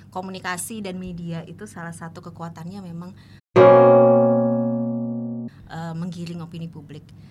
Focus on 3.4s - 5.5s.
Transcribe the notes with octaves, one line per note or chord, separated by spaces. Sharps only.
B2 A#3 C4 C#4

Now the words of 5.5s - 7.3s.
uh, menggiring opini publik.